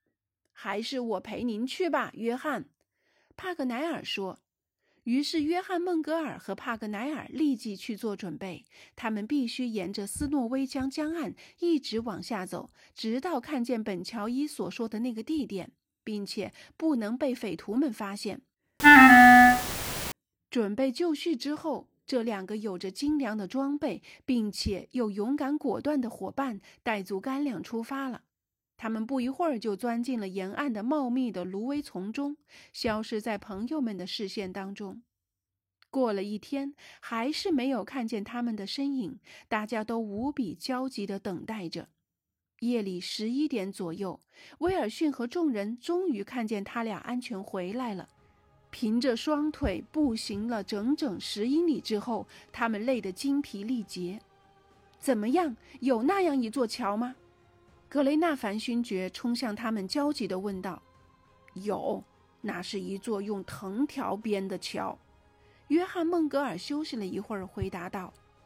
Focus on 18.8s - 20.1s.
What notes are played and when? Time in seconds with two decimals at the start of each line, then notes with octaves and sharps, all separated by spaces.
18.84 D4
18.96 C4
19.08 B3